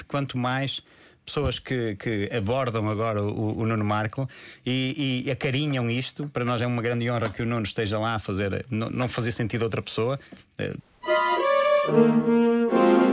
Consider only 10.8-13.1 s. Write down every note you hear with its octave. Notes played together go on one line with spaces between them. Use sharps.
F4 D#5 B5
C#5 D5
D#3 A3 A#3
A#3
F3 G#3 A#3 C4 F4 F#4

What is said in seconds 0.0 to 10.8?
quanto mais pessoas que, que abordam agora o, o Nuno Marco e, e, acarinham isto. Para nós é uma grande honra que o Nuno esteja lá a fazer, não, não fazer sentido outra pessoa. Eh,